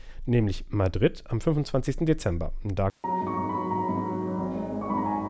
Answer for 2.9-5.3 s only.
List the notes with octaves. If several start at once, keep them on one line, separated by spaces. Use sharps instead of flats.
F#3 A#5
G#2
C#6
G#2
B5
F#3
G#2 A#5
G#2
F#3
F#3
G#1
G#3
G#3
C#6
G#2 B5
A#5
G#5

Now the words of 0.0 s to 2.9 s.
nämlich Madrid am 25. Dezember. Da